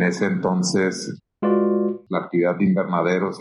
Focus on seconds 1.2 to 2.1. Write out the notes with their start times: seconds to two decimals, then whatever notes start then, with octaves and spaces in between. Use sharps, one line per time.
1.42 G#3 F4 F#4 B4 D5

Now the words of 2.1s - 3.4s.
la actividad de invernaderos